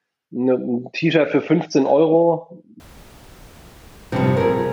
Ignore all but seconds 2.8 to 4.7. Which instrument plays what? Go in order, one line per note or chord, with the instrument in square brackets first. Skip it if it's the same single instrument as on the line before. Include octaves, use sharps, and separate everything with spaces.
[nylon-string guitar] G2 C3 [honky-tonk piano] F3 G3 C#7
[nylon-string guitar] G#4 A#4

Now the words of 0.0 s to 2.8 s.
eine, ein T-Shirt für 15 Euro,